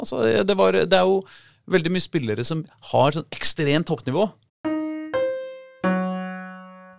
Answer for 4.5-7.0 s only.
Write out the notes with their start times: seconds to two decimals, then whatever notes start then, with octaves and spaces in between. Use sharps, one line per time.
4.65 D#4
5.14 C5
5.84 F#3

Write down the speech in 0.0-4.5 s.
Altså, det, var, det er jo veldig mye spillere som har sånn ekstremt toppnivå,